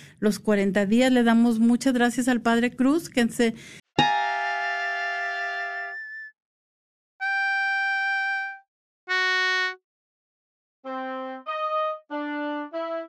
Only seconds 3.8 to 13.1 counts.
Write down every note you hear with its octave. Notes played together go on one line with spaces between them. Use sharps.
G4 E5 F5 G#5 A#5 A6
G5
F#4
C4
D#5
D4
E4